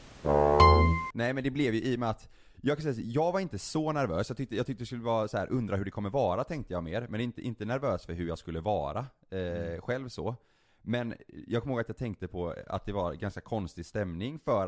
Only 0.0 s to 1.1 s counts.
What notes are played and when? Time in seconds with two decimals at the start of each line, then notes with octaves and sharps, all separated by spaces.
0.24 D2
0.60 E2 C6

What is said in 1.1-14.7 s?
Nej men det blev ju i och med att, jag kan säga så, jag var inte så nervös, jag tyckte, jag tyckte det skulle vara så här, undra hur det kommer vara tänkte jag mer, men inte, inte nervös för hur jag skulle vara, eh, själv så. Men jag kommer ihåg att jag tänkte på att det var ganska konstig stämning för